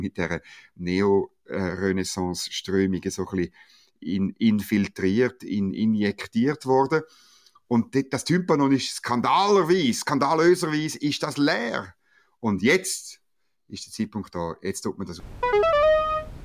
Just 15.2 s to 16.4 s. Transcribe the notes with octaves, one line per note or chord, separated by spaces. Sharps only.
B4
G#4
E5
D5
D#5